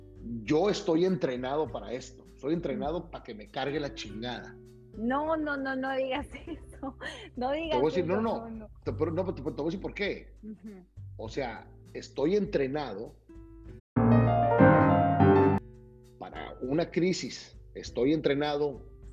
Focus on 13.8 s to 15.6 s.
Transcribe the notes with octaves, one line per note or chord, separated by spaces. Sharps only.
A#1 A#2 A3
D#5
F5
D5
A#4
A1 G2 D#3 G3 C4 C5
D#5
F5
G2 D3 G3 G5
A5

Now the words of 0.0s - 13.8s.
yo estoy entrenado para esto. Soy entrenado para que me cargue la chingada. No, no, no, no digas eso. No digas te voy a decir, No, no, no. Te, no, te, voy a decir por qué. O sea, estoy entrenado